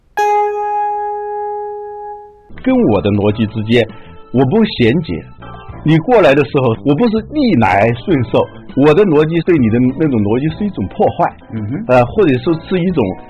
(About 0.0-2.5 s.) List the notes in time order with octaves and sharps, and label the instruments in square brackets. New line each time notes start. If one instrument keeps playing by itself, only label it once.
[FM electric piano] G#4 G#5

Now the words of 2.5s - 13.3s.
跟我的逻辑之间，我不衔接。你过来的时候，我不是逆来顺受，我的逻辑对你的那种逻辑是一种破坏，嗯哼，呃，或者说是一种